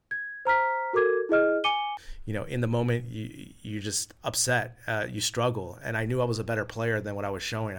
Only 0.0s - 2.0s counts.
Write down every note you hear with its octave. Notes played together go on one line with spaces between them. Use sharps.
G#6
C5 A#5 F6 B6
F#4 A4 A#4 D6 G#6
E4 G#4 D#5 F6
G#5 D6 C#7 D#7 G7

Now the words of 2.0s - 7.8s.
you know, in the moment you you're just upset, uh, you struggle, and I knew I was a better player than what I was showing.